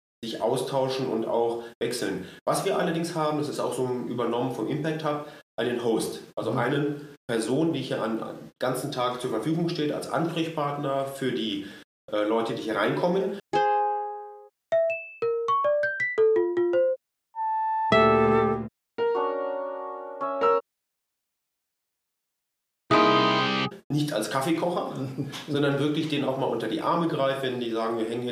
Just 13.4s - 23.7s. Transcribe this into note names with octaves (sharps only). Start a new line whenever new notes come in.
G#4 C5
E5
E7
A#4
C#6
D5
G6
B6
A4
F4
F4
C5
A5
D2 A#2 G4 A4 E5
A#4
C#4 D4 F#4
C#4 E5
A#4 E6
C2 A#3 D#4 E4 G4 G#4 C6 D#6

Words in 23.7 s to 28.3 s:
nicht als Kaffeekocher, sondern wirklich denen auch mal unter die Arme greifen, wenn die sagen, wir hängen hier